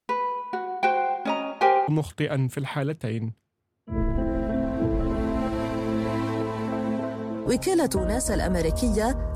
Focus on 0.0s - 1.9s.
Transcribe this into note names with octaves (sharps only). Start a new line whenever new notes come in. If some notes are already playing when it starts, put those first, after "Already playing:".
B4
F#4
F#4 C5 G5
C#4 D#5 A#5
G4 A#4 C5 G#5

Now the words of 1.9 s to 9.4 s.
مخطئا في الحالتين. وكالة ناسا الأمريكية